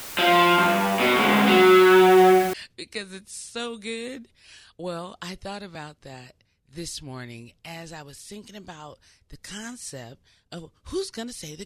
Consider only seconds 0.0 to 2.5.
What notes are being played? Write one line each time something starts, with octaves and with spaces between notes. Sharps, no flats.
F3
G2
B2
D2 G#3
F#3